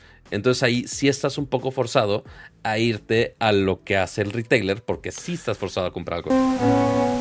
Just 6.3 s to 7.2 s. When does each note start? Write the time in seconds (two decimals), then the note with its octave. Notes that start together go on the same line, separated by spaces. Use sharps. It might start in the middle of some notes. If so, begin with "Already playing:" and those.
Already playing: C4
6.59 A2 B3 C#4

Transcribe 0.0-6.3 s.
Entonces ahí sí estás un poco forzado a irte a lo que hace el retailer, porque sí estás forzado a comprar algo